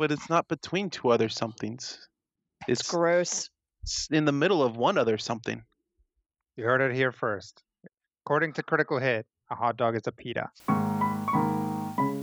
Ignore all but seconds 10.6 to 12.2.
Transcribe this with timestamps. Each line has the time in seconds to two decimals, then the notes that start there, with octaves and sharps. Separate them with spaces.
10.68 G#2 D#3 A#3 C#6
11.01 B5
11.28 C#6
11.33 G#2 D#3 A#3 B5
11.98 C#3 G#3 B5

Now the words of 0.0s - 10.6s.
But it's not between two other somethings. It's It's, gross. it's in the middle of one other something. You heard it here first. According to Critical Hit, a hot dog is a pita.